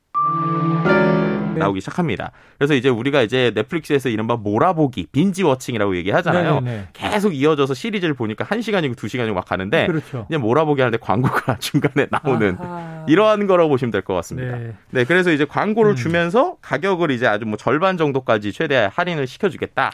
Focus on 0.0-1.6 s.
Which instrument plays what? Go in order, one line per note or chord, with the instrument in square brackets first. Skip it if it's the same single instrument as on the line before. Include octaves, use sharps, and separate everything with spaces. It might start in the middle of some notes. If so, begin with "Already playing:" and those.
[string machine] D3 E3 [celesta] D6
[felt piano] C#2 F6 [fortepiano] F#3 C#4 D5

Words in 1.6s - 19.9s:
나오기 시작합니다. 그래서 이제 우리가 이제 넷플릭스에서 이른바 몰아보기, 빈지 워칭이라고 얘기하잖아요. 네, 네. 계속 이어져서 시리즈를 보니까 한 시간이고 두 시간이고 막 가는데 그렇죠. 그냥 몰아보기 하는데 광고가 중간에 나오는 아하. 이러한 거라고 보시면 될 것 같습니다. 네. 네. 그래서 이제 광고를 음. 주면서 가격을 이제 아주 뭐 절반 정도까지 최대 할인을 시켜 주겠다.